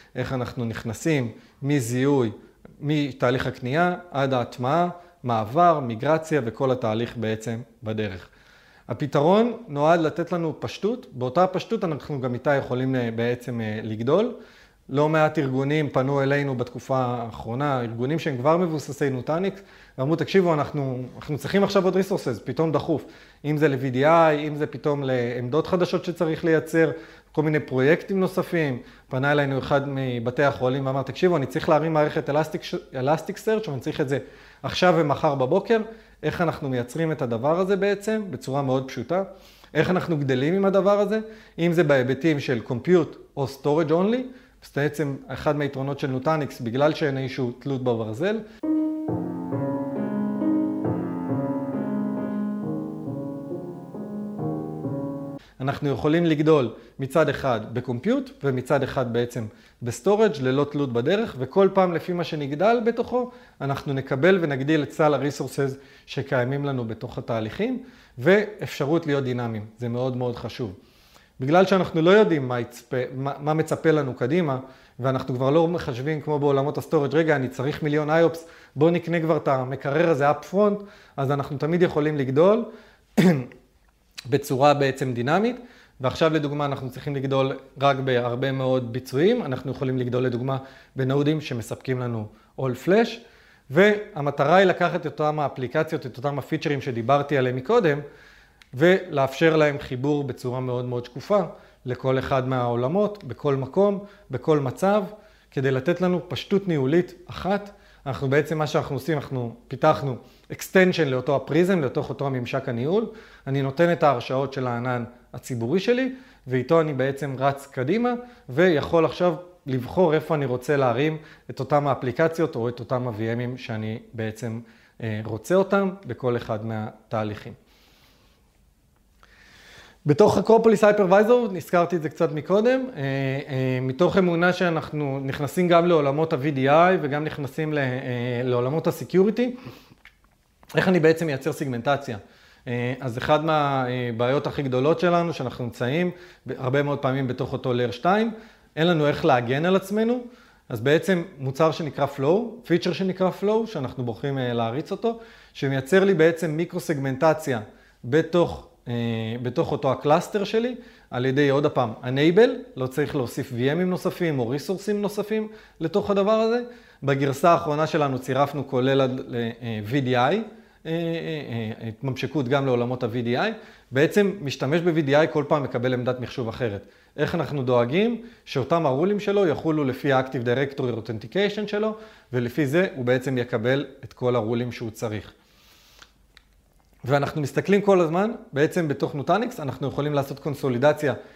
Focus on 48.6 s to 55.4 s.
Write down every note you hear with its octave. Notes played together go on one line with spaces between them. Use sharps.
D#4
F2
C#3
G#3
D#4
F2
C#3
G#3
G#3
D#2
C#3
F3
G#3
D#2
C#3